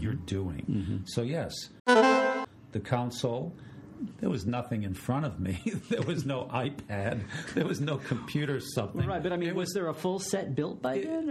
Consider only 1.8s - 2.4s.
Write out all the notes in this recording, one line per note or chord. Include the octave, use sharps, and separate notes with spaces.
B3
A3
C4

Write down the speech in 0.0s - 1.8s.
you're doing. So yes,